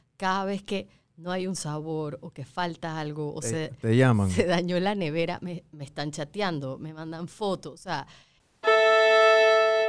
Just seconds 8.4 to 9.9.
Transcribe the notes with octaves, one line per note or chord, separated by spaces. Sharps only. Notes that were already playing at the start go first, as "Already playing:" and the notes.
A4 E5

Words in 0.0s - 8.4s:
cada vez que no hay un sabor o que falta algo o Te, se, te llaman. se dañó la nevera, me, me están chateando, me mandan fotos, o sea,